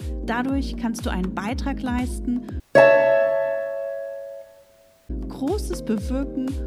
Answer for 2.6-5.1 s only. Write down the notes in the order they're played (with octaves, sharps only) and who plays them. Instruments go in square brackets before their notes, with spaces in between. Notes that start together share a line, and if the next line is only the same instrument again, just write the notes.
[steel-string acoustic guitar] C#5 E5 A5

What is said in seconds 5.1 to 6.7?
Großes bewirken